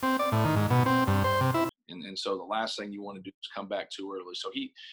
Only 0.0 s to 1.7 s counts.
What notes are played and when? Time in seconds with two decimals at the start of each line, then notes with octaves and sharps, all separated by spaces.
0.03 C4
0.19 D5
0.32 A2
0.45 D#3
0.56 G#2
0.70 B2
0.86 C4
1.07 G2
1.24 C5
1.41 C3
1.54 E4